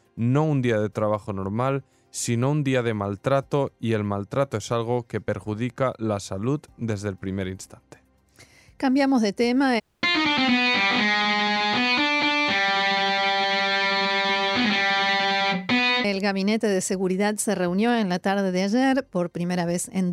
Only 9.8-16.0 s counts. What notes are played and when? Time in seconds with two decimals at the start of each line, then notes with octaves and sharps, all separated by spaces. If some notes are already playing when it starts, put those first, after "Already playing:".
10.04 F4
10.15 D#4
10.26 D4
10.38 C4
10.49 B3
10.74 G3
10.91 B3
10.98 G#3
11.73 B3
11.98 D4
12.23 D4
12.48 G3
14.56 B3
14.64 G#3
14.71 G3
15.70 B3